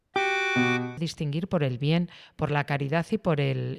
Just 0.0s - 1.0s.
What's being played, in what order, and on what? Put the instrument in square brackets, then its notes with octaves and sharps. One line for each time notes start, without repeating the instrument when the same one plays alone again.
[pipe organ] F#4 D6 [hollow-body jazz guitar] G4
[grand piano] B2